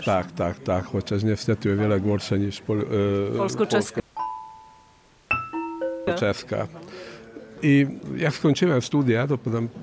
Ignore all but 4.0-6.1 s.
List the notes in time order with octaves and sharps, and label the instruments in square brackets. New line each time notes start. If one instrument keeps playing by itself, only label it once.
[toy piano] A5 B5
[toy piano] E6 [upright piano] E7
[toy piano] E4 A#5
C5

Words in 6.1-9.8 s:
polsko-czeska. I jak skończyłem studia, to potem